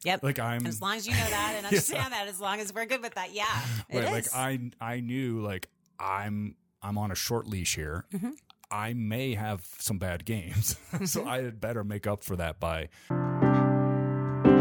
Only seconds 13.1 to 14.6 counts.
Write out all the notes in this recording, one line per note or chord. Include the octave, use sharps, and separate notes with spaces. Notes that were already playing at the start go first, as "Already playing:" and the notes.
Already playing: C3 F3 D4
C3 G3 D4 G4
D3 G3 C4